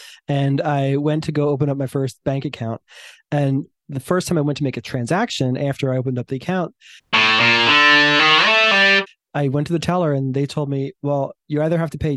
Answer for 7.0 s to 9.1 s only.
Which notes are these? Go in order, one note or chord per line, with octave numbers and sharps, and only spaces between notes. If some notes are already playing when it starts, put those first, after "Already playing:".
A2
A#2
D3
D#3
A3
G3